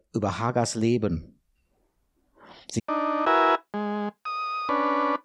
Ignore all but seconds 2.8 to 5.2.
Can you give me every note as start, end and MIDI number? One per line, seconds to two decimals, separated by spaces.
2.88 3.25 62
2.88 3.25 63
3.26 3.55 64
3.26 3.55 66
3.26 3.55 70
3.26 3.55 71
3.26 3.55 76
3.26 3.55 80
3.74 4.09 56
4.25 4.68 87
4.69 5.16 61
4.69 5.16 62
4.69 5.16 71